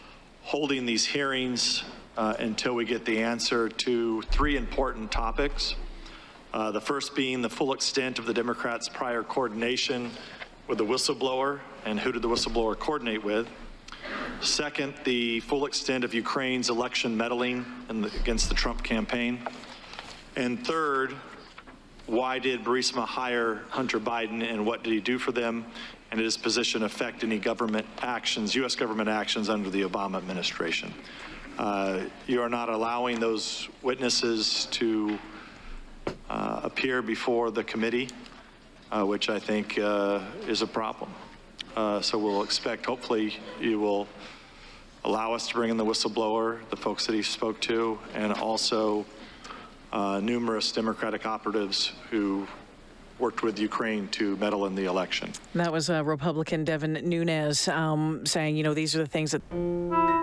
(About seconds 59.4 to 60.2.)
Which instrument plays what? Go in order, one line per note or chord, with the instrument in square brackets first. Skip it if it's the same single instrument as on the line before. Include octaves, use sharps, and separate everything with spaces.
[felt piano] F3
[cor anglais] E4
[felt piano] A#6